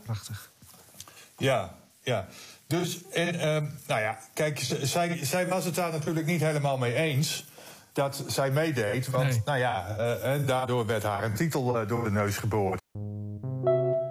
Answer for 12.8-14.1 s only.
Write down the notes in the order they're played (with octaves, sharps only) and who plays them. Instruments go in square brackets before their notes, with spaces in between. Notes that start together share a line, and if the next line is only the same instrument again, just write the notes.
[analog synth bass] G#2
C3
[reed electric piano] F#4 E5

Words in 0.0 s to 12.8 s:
Prachtig. Ja, ja. Dus, en, uh, nou ja, kijk, zij, zij was het daar natuurlijk niet helemaal mee eens dat zij meedeed. Want nee. nou ja, uh, en daardoor werd haar een titel uh, door de neus geboord.